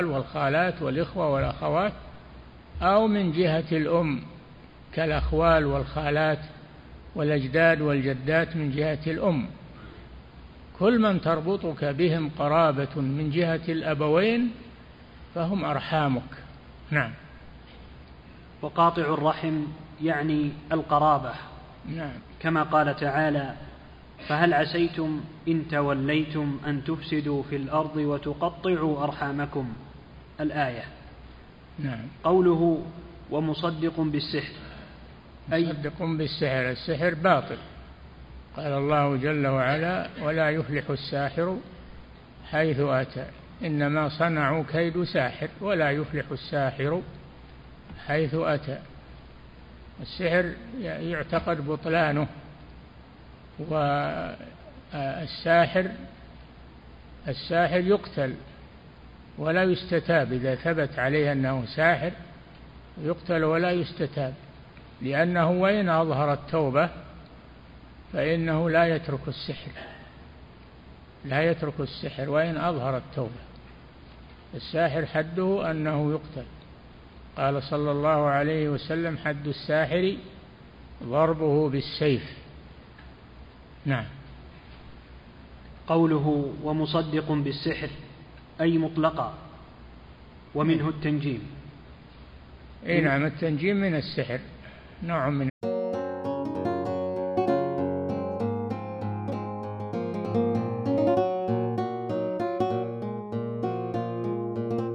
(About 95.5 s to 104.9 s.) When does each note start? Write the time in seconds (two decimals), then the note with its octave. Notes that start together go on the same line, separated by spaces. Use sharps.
95.63 F#3 A#3
95.93 F#2 C4
96.24 C#3 C#4
96.45 D#4
96.55 F#2
96.65 F4
96.85 F#3 F#4
97.16 F#2
97.37 F#4
97.47 C#3 F4
97.78 F#2
98.09 G#3 C4
98.40 G#2 A#3
98.70 F3 C4
99.01 G#2 C4
99.28 C#4
99.32 G#3 C4
99.63 G#2
99.80 G#3
99.93 F3 A#3
100.14 G#3
100.25 G#2 C4
100.34 A#3
100.55 A#2 C4
100.86 F#3 C#4
100.98 D#4
101.07 F4
101.17 F#3 F#4
101.48 A#2
101.78 A#2 F#4
102.09 F#3 D#4
102.40 F#3 F4
102.60 F#4
102.70 A#2
103.02 G#3
103.32 A#2
103.63 F3 F#4
103.94 A#2 F4
104.24 G#3
104.56 A#2
104.71 A#3
104.78 C4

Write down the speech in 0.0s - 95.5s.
والخالات والإخوة والأخوات أو من جهة الأم كالأخوال والخالات والأجداد والجدات من جهة الأم. كل من تربطك بهم قرابة من جهة الأبوين فهم أرحامك. نعم. وقاطع الرحم يعني القرابة. نعم. كما قال تعالى فهل عسيتم إن توليتم أن تفسدوا في الأرض وتقطعوا أرحامكم؟ الآية. نعم. قوله ومصدق بالسحر. أي مصدق بالسحر. السحر باطل. قال الله جل وعلا ولا يفلح الساحر حيث أتى. إنما صنعوا كيد ساحر ولا يفلح الساحر حيث أتى. السحر يعتقد بطلانه والساحر الساحر يقتل ولا يستتاب. إذا ثبت عليه أنه ساحر يقتل ولا يستتاب لأنه وإن أظهر التوبة فإنه لا يترك السحر لا يترك السحر وإن أظهر التوبة. الساحر حده أنه يقتل. قال صلى الله عليه وسلم حد الساحر ضربه بالسيف. نعم. قوله ومصدق بالسحر أي مطلقا ومنه التنجيم. اي نعم التنجيم من السحر نوع من